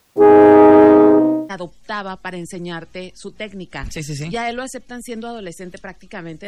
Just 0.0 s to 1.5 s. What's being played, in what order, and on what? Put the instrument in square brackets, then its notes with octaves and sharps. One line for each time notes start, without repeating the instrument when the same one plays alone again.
[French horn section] C3 B3 D#4 [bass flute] G#4